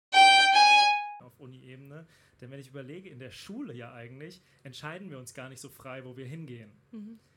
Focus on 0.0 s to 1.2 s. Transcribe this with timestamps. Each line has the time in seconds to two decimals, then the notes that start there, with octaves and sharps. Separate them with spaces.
0.14 G5
0.53 G#5